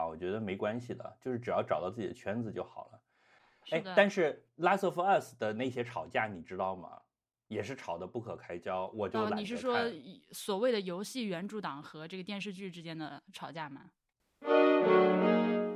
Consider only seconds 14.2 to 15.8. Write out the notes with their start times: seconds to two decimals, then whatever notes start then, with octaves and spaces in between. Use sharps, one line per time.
14.46 D4 F#4 A#4 D#5
14.83 D#3 F#3 A3 D4 F#4
15.19 A#3 D#4 G#4